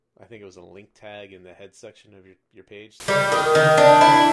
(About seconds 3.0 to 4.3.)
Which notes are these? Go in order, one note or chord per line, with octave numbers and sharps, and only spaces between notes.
G3
D#3
D#3
D4
E4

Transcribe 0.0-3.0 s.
I think it was a link tag in the head section of your, your page